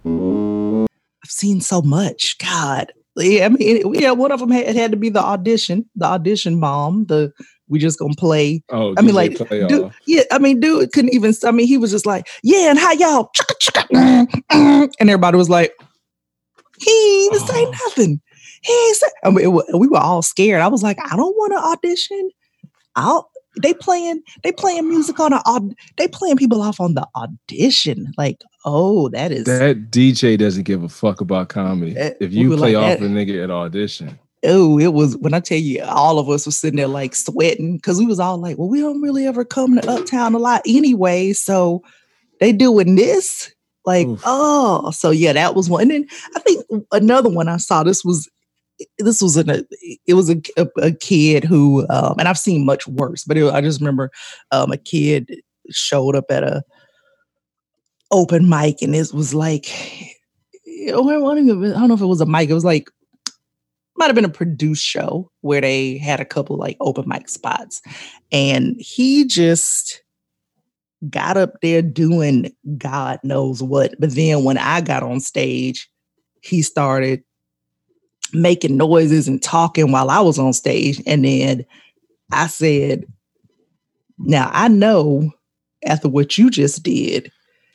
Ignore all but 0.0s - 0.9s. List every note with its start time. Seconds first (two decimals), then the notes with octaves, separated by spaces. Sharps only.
0.05 E2
0.18 F#2
0.31 G#2
0.71 A2